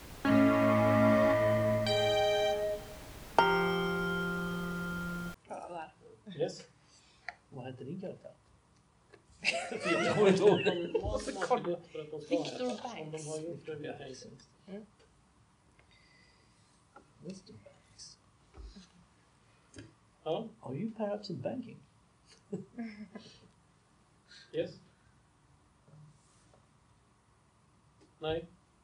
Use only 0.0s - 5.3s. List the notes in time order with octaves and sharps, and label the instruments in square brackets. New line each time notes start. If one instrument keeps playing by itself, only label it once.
[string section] A2 [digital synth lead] C#4 [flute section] D#5 B5 D6
[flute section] G#4 D#5 [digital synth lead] G5
[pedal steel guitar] F3 [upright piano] G4 [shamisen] A#5 [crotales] F6